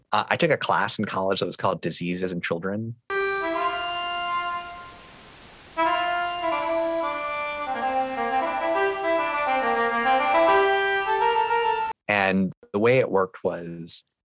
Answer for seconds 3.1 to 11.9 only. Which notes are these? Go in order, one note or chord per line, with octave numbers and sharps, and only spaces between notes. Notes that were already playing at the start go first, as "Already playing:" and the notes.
Already playing: G4
E4
F4
E4
F4
E4
D4
E4
D4
D4
C4
A#3
C4
A#3
C4
E4
D4
E4
G4
E4
D4
D4
C4
A#3
A#3
A#3
C4
D4
E4
G4
A4
A#4
A4
A#4
A4